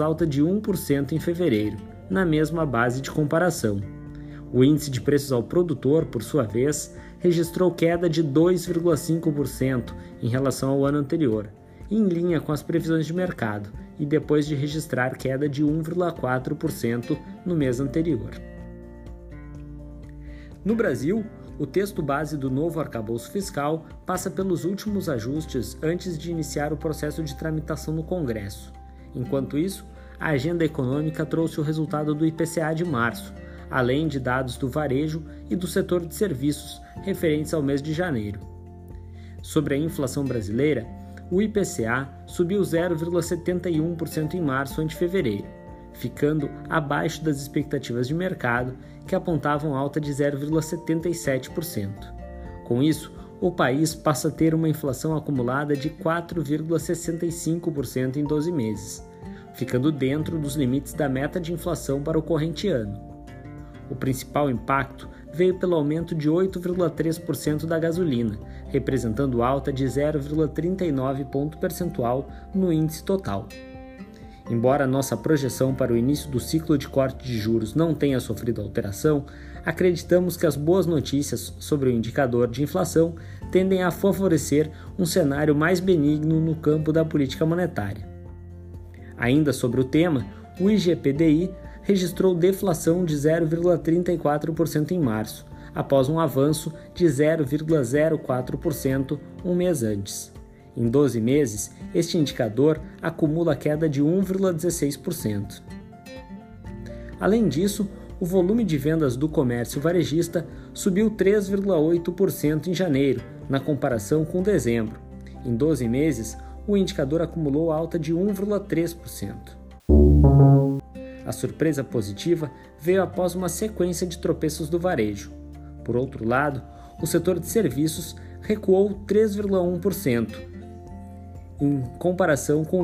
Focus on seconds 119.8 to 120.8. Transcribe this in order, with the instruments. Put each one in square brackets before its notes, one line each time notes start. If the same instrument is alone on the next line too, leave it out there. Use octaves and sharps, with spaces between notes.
[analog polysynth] D2
D2
C#3
C#3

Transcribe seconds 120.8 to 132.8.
A surpresa positiva veio após uma sequência de tropeços do varejo. Por outro lado, o setor de serviços recuou 3,1% em comparação com o